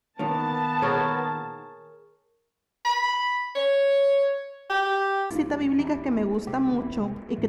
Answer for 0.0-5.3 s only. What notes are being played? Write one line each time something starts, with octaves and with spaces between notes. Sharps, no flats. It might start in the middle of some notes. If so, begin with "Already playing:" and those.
A#2 D#3 A#3 B3 A5
G#4 A#4 C#5
B5
C#5
G4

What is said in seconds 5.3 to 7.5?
cita bíblica que me gusta mucho y que